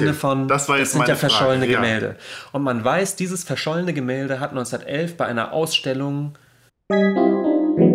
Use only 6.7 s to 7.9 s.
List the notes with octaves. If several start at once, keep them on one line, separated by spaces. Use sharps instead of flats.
G3 D#5 G#5 G#6 B6
C4 E4 F4 G4
D4 D#4
E3 F#3 G#3 B3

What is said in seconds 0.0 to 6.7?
Sinne von, das, das sind ja verschollene Frage. Gemälde. Ja. Und man weiß, dieses verschollene Gemälde hat 1911 bei einer Ausstellung